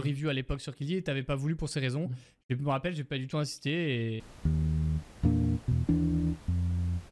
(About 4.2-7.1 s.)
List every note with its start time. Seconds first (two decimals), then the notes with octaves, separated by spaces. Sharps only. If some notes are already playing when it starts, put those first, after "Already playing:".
4.45 D#2
5.23 E2 A#2 A#3 D4
5.68 E2 B2
5.89 D#2 E3 D4
6.48 F2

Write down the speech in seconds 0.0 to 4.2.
review à l'époque sur Killy et t'avais pas voulu pour ces raisons. Mm. Je me rappelle, j'ai pas du tout insisté.